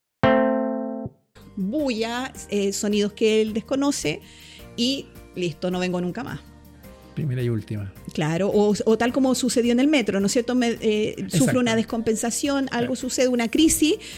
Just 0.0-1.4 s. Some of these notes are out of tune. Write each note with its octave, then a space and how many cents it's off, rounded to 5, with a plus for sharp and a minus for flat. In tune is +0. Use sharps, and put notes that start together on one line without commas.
A3 +20 C4 +0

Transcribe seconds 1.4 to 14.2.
bulla, eh, sonidos que él desconoce y listo, no vengo nunca más. Primera y última. Claro, o, tal como sucedió en el metro, ¿no es cierto? Me, eh, sufre una descompensación, algo sucede, una crisis